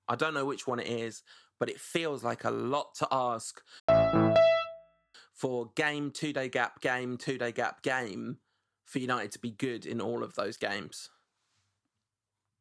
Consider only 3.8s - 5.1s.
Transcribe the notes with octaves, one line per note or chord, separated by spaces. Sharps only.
A1 E5
A2 E3
E5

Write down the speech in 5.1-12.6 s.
for game, two day gap, game, two day gap, game for United to be good in all of those games.